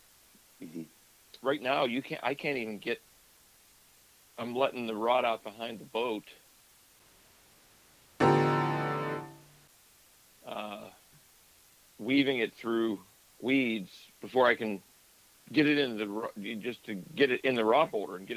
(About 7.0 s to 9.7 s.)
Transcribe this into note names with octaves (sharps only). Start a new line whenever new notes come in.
A1 D3 F3 B3 G4 A#5